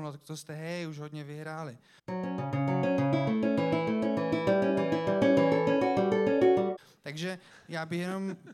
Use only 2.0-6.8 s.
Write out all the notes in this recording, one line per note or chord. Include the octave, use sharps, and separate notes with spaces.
F#3
C#4
C#3
C#3
F#3
C#4
C#3
E4
A3
C#4
E3
E4
A3
C#4
E3
E4
G3
C#4
E3
E4
G3
C#4
E3
A4
C#4
F#4
G3
A4
C#4
F#4
G3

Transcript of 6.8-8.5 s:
Takže já bych jenom